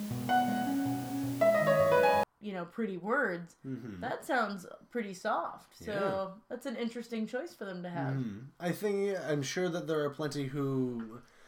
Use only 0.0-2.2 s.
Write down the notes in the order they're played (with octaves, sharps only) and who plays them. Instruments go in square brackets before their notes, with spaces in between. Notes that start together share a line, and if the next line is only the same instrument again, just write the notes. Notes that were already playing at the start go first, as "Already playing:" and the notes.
Already playing: [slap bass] G#3
B2
[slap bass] B2 [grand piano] F#5
[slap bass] G#3
C#4
B2
C#4
B2
[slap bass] G#3 [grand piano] E5
[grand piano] D#5
[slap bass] D#3
[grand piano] C#5
[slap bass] F#2
[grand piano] B4
[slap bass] G#3
[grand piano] G#5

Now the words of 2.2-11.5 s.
you know pretty words. That sounds pretty soft. So Mm-hmm. Yeah. that's an interesting choice for them to have. I think I'm sure that there are plenty who,